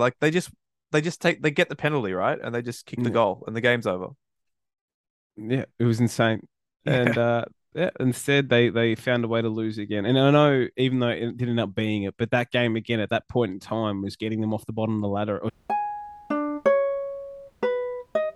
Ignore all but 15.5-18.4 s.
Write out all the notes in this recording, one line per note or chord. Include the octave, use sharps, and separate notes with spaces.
G#5
D4
C#5
B4
D#5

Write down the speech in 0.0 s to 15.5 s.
Like they just they just take they get the penalty right, and they just kick the goal, and the game's over. Yeah, it was insane. Yeah. And uh yeah, instead they they found a way to lose again. And I know even though it didn't end up being it, but that game again at that point in time was getting them off the bottom of the ladder or